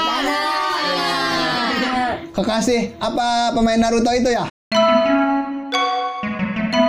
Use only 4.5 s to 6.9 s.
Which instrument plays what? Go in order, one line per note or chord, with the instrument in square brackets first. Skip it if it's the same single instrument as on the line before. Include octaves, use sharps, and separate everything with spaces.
[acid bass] A3 [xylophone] E5 B5 E6
[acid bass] B3
C#4
[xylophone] B4 F#5 C#6
[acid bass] G#3
F#3
A3
[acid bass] B3 [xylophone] E5 B5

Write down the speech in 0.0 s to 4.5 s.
Dana. Kekasih apa pemain Naruto itu ya?